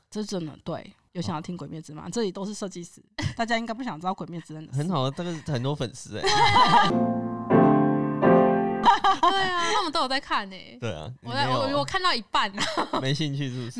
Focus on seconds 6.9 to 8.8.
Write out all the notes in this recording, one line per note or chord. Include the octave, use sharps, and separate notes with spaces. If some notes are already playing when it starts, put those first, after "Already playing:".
Already playing: A#2 F3 A3 C4 F4
D3 F3 A3 C4 G4
F3 A3 C4 G4 D5